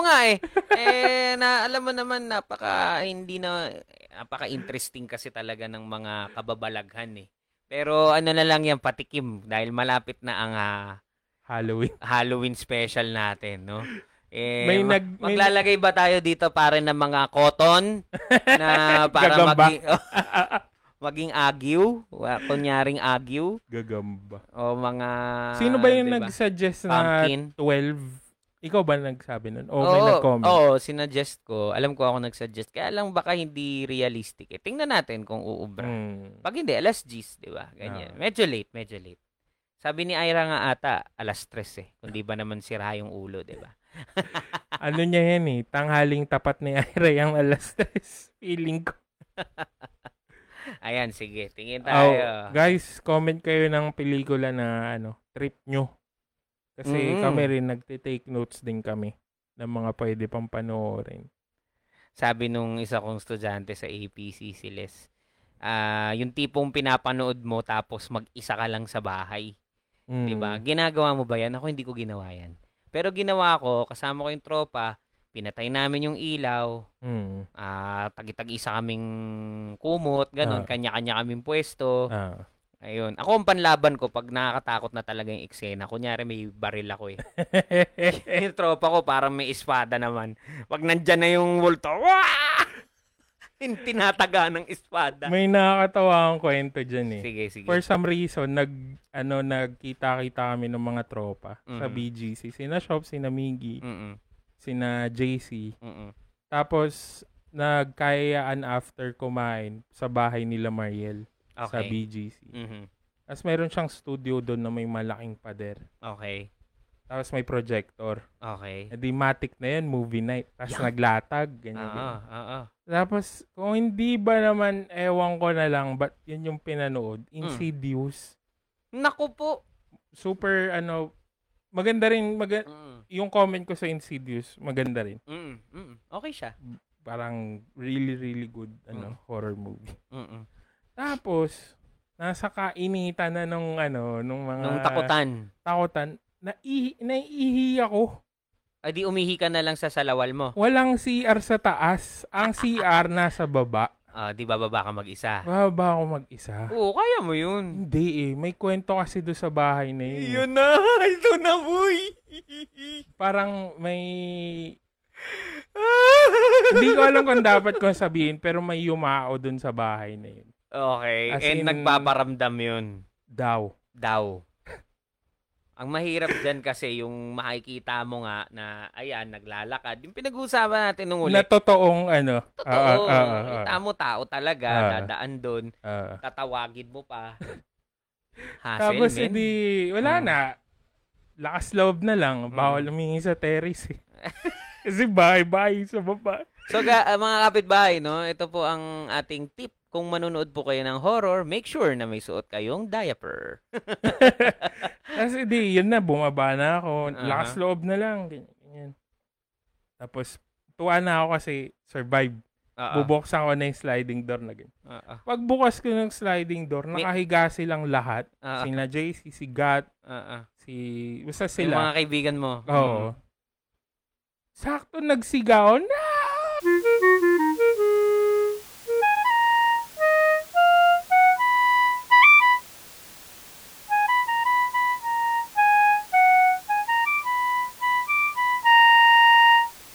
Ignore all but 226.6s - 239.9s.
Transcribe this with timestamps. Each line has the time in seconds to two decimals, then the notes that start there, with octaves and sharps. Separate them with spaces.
226.64 F4
226.83 A#4
227.02 F#4
227.21 F4
227.39 D#4
227.58 A#4
227.76 G#4
228.88 A#4
229.02 G#5
229.16 G#5
229.25 B5
229.30 A#5
230.00 D#5
230.56 F5
231.11 F#5
231.38 B5
232.11 B5
232.23 D6
232.41 B5
233.90 G#5
234.08 B5
234.28 A#5
234.45 B5
234.74 B5
235.02 A#5
235.57 G#5
236.14 F#5
236.69 G#5
236.88 A#5
237.06 D6
237.25 B5
237.81 B5
238.08 D6
238.37 B5
238.65 A#5